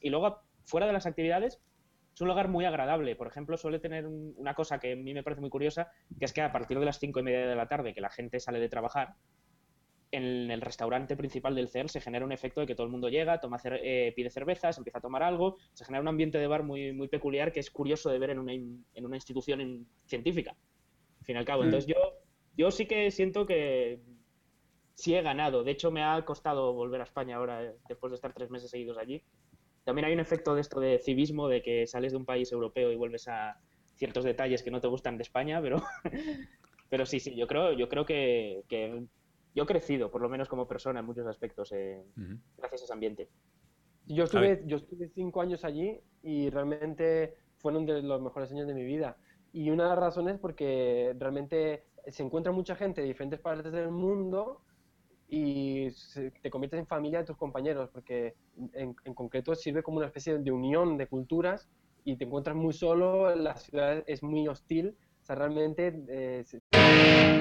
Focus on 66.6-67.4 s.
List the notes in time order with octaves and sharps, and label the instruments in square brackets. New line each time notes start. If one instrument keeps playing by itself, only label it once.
[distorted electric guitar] B1 F2 [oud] D#3 B3 [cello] G#3 D#5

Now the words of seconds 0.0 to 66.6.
Y luego, fuera de las actividades, es un lugar muy agradable. Por ejemplo, suele tener una cosa que a mí me parece muy curiosa, que es que a partir de las cinco y media de la tarde, que la gente sale de trabajar, en el restaurante principal del CERN se genera un efecto de que todo el mundo llega, toma eh, pide cervezas, empieza a tomar algo, se genera un ambiente de bar muy, muy peculiar que es curioso de ver en una, en una institución científica, al fin y al cabo. Mm. Entonces yo, yo sí que siento que sí he ganado. De hecho, me ha costado volver a España ahora, eh, después de estar tres meses seguidos allí. También hay un efecto de esto de civismo, de que sales de un país europeo y vuelves a ciertos detalles que no te gustan de España, pero, pero sí, sí, yo creo, yo creo que, que yo he crecido, por lo menos como persona, en muchos aspectos, eh, gracias a ese ambiente. Yo estuve, yo estuve cinco años allí y realmente fueron de los mejores años de mi vida. Y una de las razones es porque realmente se encuentra mucha gente de diferentes partes del mundo y te conviertes en familia de tus compañeros, porque en, concreto sirve como una especie de unión de culturas y te encuentras muy solo, la ciudad es muy hostil, o sea, realmente eh, se,